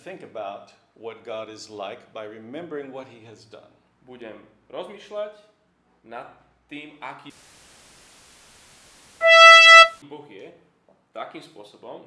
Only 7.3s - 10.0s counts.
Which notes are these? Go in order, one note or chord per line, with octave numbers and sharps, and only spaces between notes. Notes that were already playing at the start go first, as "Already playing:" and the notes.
E5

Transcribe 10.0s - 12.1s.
Boh je, takým spôsobom,